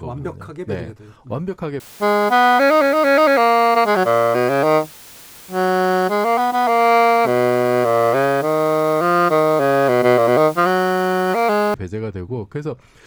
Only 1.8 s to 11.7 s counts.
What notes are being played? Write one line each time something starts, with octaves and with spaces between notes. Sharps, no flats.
G#3
B3
C#4
D#4
C#4
D#4
C#4
D#4
C#4
A#3
A#3
G#3
F#3
A#2
B2
C#3
D#3
F#3
G#3
A#3
B3
B3
A#3
B2
A#2
C#3
D#3
F3
D#3
C#3
B2
B2
A#2
B2
D#3
F3
F#3
A#3
G#3